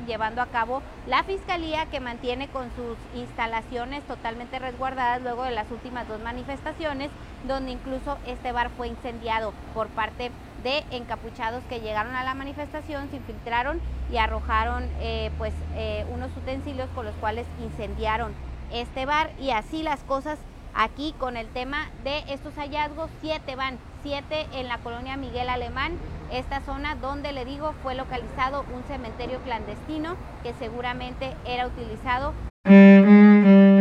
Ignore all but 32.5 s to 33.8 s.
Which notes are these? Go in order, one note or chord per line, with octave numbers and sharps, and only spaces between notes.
G3
G#3
G3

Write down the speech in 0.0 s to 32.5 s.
llevando a cabo la fiscalía que mantiene con sus instalaciones totalmente resguardadas luego de las últimas dos manifestaciones donde incluso este bar fue incendiado por parte de encapuchados que llegaron a la manifestación, se infiltraron y arrojaron eh, pues eh, unos utensilios con los cuales incendiaron este bar. Y así las cosas aquí con el tema de estos hallazgos, siete van, siete en la colonia Miguel Alemán, esta zona donde le digo fue localizado un cementerio clandestino que seguramente era utilizado